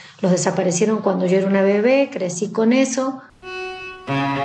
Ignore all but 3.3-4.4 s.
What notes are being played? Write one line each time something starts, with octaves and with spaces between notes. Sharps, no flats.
F#4
C#3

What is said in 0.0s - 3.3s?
Los desaparecieron cuando yo era una bebé, crecí con eso.